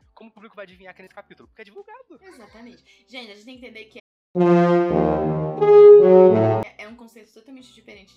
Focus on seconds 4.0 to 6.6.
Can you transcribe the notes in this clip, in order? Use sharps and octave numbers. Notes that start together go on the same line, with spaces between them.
F3
D#2
D#2
G#4
F#3
A2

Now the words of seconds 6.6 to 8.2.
é, é um conceito totalmente diferente